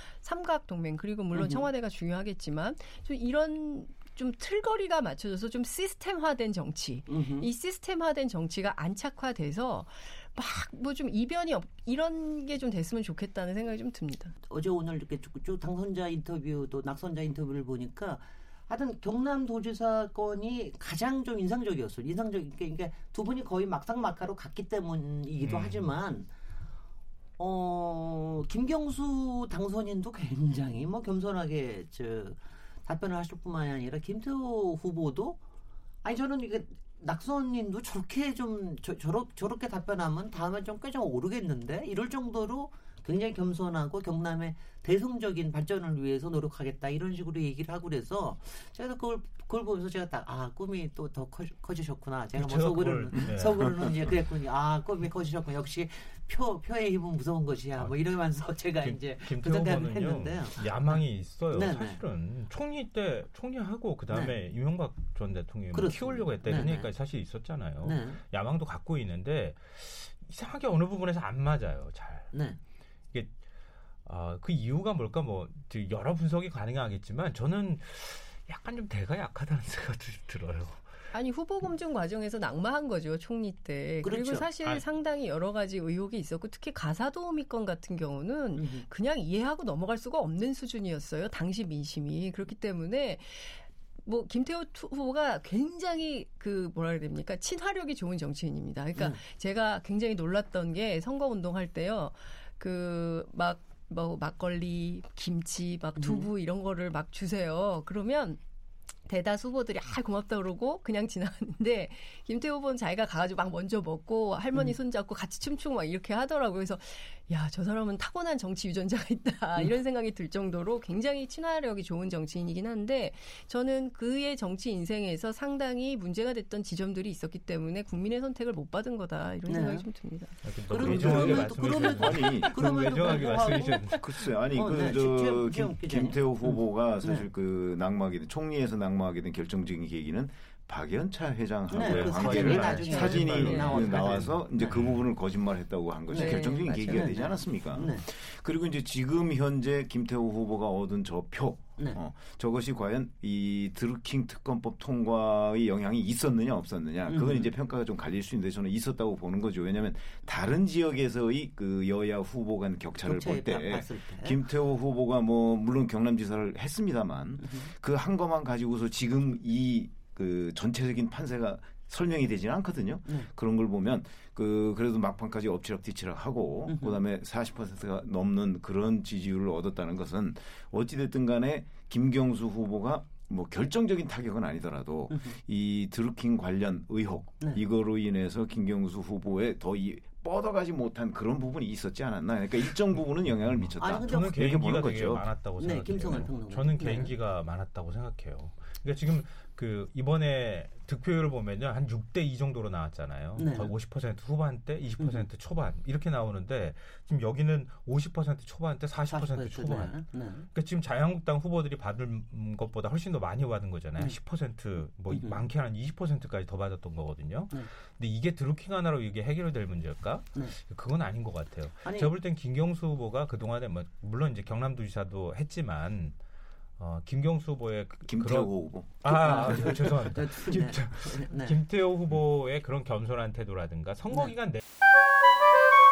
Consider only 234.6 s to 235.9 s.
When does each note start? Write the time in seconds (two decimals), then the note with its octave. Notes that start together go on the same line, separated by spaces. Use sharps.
234.82 G5
234.95 C#5
235.23 B5
235.41 D5
235.53 C5
235.72 C#6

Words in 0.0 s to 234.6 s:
삼각 동맹 그리고 물론 청와대가 중요하겠지만 좀 이런 좀 틀거리가 맞춰져서 좀 시스템화된 정치. 음흠. 이 시스템화된 정치가 안착화돼서 막 뭐 좀 이변이 없, 이런 게 좀 됐으면 좋겠다는 생각이 좀 듭니다. 어제 오늘 이렇게 쭉, 쭉 당선자 인터뷰 또 낙선자 인터뷰를 보니까 하여튼 경남도지사 건이 가장 좀 인상적이었어요. 인상적, 그러니까 두 분이 거의 막상막하로 갔기 때문이기도 음. 하지만 어, 김경수 당선인도 굉장히 뭐 겸손하게 저 답변을 하실 뿐만이 아니라 김태호 후보도 아니 저는 이게 낙선님도 저렇게 좀 저, 저렇, 저렇게 답변하면 다음에 좀 꽤 좀 오르겠는데? 이럴 정도로 굉장히 겸손하고 경남의 대승적인 발전을 위해서 노력하겠다 이런 식으로 얘기를 하고 그래서 제가 그걸 그걸 보면서 제가 딱 아 꿈이 또 더 커지셨구나 제가 뭐 속으로는 네. 속으로는 이제 그랬군요 아 꿈이 커지셨군 역시 표 표의 힘은 무서운 것이야 뭐 이러면서 제가 김, 이제 그 생각을 했는데요 야망이 있어요 네네. 사실은 총리 때 총리하고 그 다음에 네. 이명박 전 대통령이 키우려고 했다 이런 얘기까지 사실 있었잖아요 네. 야망도 갖고 있는데 이상하게 어느 부분에서 안 맞아요 잘. 네. 이게 어, 그 이유가 뭘까 뭐 여러 분석이 가능하겠지만 저는 약간 좀 대가 약하다는 생각이 들어요. 아니 후보 검증 과정에서 낙마한 거죠 총리 때. 그렇죠. 그리고 사실 아. 상당히 여러 가지 의혹이 있었고 특히 가사도우미 건 같은 경우는 음흠. 그냥 이해하고 넘어갈 수가 없는 수준이었어요 당시 민심이 그렇기 때문에 뭐 김태호 후보가 굉장히 그 뭐라 그래야 됩니까 친화력이 좋은 정치인입니다. 그러니까 음. 제가 굉장히 놀랐던 게 선거 운동할 때요. 그막 뭐 막걸리, 김치, 막 두부 음. 이런 거를 막 주세요. 그러면 대다수 후보들이 아 고맙다 그러고 그냥 지나갔는데 김태호 후보는 자기가 가가지고 막 먼저 먹고 할머니 음. 손잡고 같이 춤추고 막 이렇게 하더라고요. 그래서 야 저 사람은 타고난 정치 유전자가 있다 음. 이런 생각이 들 정도로 굉장히 친화력이 좋은 정치인이긴 한데 저는 그의 정치 인생에서 상당히 문제가 됐던 지점들이 있었기 때문에 국민의 선택을 못 받은 거다 이런 네. 생각이 좀 듭니다. 외정하게 말씀해주셨 아니 글쎄 아니 어, 그저 네. 김태호 후보가 사실 네. 그 낙마하게 된 총리에서 낙마 하게 된 결정적인 계기는 박연차 회장하고의 네, 그 관계를 사진이 나와서 이제 그 부분을 거짓말했다고 한 것이 네, 결정적인 맞아요. 계기가 되지 않았습니까? 네. 그리고 이제 지금 현재 김태호 후보가 얻은 저 표, 네. 어, 저것이 과연 이 드루킹 특검법 통과의 영향이 있었느냐 없었느냐 그건 음. 이제 평가가 좀 갈릴 수 있는데 저는 있었다고 보는 거죠. 왜냐하면 다른 지역에서의 그 여야 후보 간 격차를 볼 때 김태호 후보가 뭐 물론 경남지사를 했습니다만 그한 것만 가지고서 지금 이 그 전체적인 판세가 설명이 되지는 않거든요. 네. 그런 걸 보면 그 그래도 막판까지 엎치락뒤치락 하고 으흠. 그다음에 40%가 넘는 그런 지지율을 얻었다는 것은 어찌 됐든 간에 김경수 후보가 뭐 결정적인 타격은 아니더라도 으흠. 이 드루킹 관련 의혹 네. 이거로 인해서 김경수 후보에 더이 뻗어가지 못한 그런 부분이 있었지 않았나. 그러니까 일정 부분은 영향을 미쳤다. 아니, 저는 개인기가 되게 많았다고 네, 생각해요. 저는 개인기가 네. 많았다고 생각해요. 그러니까 지금 그 이번에 득표율을 보면요 한 6대 2 정도로 나왔잖아요. 네. 거의 50% 후반대, 20% 음. 초반 이렇게 나오는데 지금 여기는 50% 초반대, 40%, 40% 초반. 네. 네. 그러니까 지금 자유한국당 후보들이 받은 것보다 훨씬 더 많이 받은 거잖아요. 네. 10%뭐 음. 많게 한 20%까지 더 받았던 거거든요. 네. 근데 이게 드루킹 하나로 이게 해결될 문제일까? 네. 그건 아닌 것 같아요. 제가 볼 땐 김경수 후보가 그 동안에 뭐 물론 이제 경남도지사도 했지만. 어, 김경수 후보의 그 김태호 후보. 아, 아, 아 죄송합니다. 김, 네. 김태호 후보의 그런 겸손한 태도라든가 선거 기간 네.